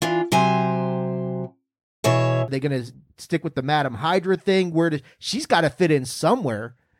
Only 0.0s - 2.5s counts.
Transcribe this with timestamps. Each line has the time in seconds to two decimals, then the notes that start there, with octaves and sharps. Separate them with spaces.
0.02 E3 D4 F4
0.32 C3 F#3 G4 C5 G#5
2.04 B2 E3 G#4 C#5 E5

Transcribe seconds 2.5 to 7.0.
they going to stick with the Madam Hydra thing? Where does, she's got to fit in somewhere